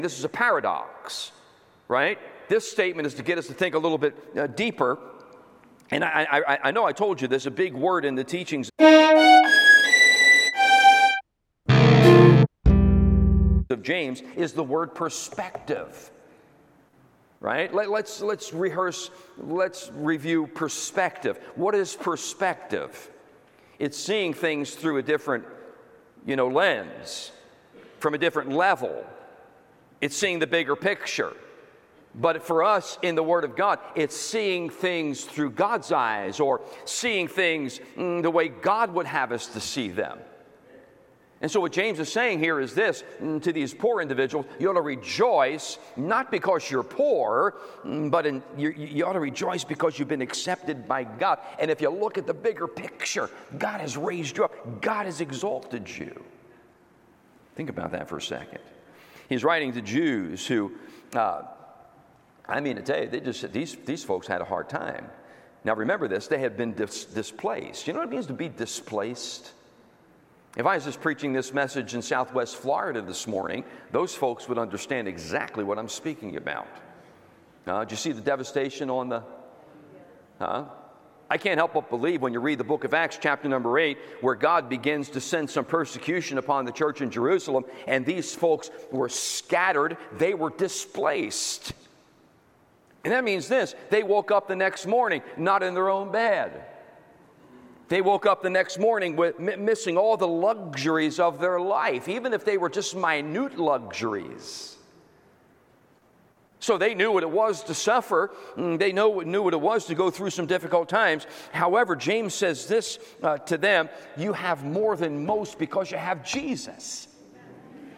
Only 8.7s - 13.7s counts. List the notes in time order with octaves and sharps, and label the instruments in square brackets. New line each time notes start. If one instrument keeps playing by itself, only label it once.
[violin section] D#4
F#5
G#6
B6
G5
[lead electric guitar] C2 [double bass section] D#3 A3 A#3
[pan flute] F4
[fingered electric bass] B1 E2 G3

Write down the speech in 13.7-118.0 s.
of James is the word perspective. Right? Let, let's, let's rehearse, let's review perspective. What is perspective? It's seeing things through a different, you know, lens, from a different level. It's seeing the bigger picture. But for us in the Word of God, it's seeing things through God's eyes or seeing things mm, the way God would have us to see them. And so, what James is saying here is this mm, to these poor individuals you ought to rejoice not because you're poor, mm, but in, you, you ought to rejoice because you've been accepted by God. And if you look at the bigger picture, God has raised you up, God has exalted you. Think about that for a second. He's writing to Jews who, uh, I mean, to tell you, they just these, these folks had a hard time. Now, remember this, they had been dis- displaced. You know what it means to be displaced? If I was just preaching this message in Southwest Florida this morning, those folks would understand exactly what I'm speaking about. Uh, did you see the devastation on the? Huh? I can't help but believe when you read the book of Acts, chapter number eight, where God begins to send some persecution upon the church in Jerusalem, and these folks were scattered, they were displaced. And that means this they woke up the next morning not in their own bed. They woke up the next morning with missing all the luxuries of their life, even if they were just minute luxuries. So they knew what it was to suffer. Mm, they know, knew what it was to go through some difficult times. However, James says this uh, to them You have more than most because you have Jesus.